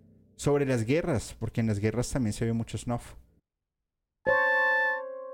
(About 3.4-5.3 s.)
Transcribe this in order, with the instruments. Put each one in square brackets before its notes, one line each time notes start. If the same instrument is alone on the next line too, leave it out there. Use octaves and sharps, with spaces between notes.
[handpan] C5 C#5 [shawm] A5